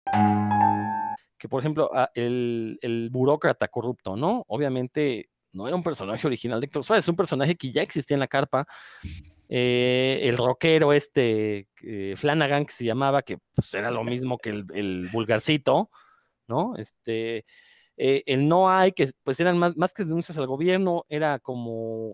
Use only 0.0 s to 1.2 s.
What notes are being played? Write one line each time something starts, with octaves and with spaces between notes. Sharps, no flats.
G5
G#2 F#5 G#5
G#5
G5 A5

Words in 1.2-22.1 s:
que por ejemplo el, el, burócrata corrupto, ¿no? Obviamente no era un personaje original de Héctor Suárez, es un personaje que ya existía en la carpa. Eh, el rockero este eh, Flanagan que se llamaba, que pues, era lo mismo que el, el vulgarcito, ¿no? Este, eh, el no hay, que pues eran más, más que denuncias al gobierno, era como